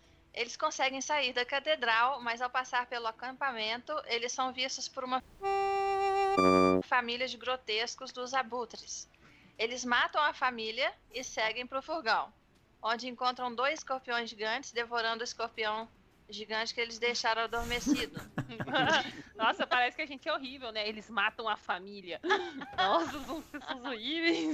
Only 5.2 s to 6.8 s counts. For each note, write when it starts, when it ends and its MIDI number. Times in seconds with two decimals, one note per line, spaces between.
5.43 6.37 67
6.37 6.78 42
6.37 6.71 86